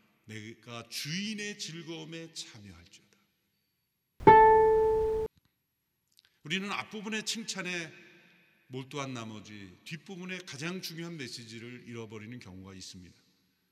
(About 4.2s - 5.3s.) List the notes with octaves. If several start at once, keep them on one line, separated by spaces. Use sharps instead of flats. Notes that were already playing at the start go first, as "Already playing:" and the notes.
A4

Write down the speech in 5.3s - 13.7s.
우리는 앞부분의 칭찬에 몰두한 나머지 뒷부분에 가장 중요한 메시지를 잃어버리는 경우가 있습니다.